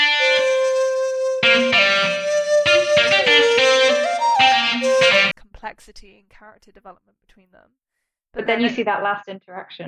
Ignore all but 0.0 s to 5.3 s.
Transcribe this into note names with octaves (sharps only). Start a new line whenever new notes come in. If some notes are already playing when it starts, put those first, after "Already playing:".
Already playing: D4
C5
A#3 C5
G3 F5
D5
F4
A#3
G4
D4 A#4
C4 C5
D5
F5
A#5
C4 G5
A#3
C5
A#3
G3 D5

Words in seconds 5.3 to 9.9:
complexity and character development between them. But, then, you at- see that last interaction.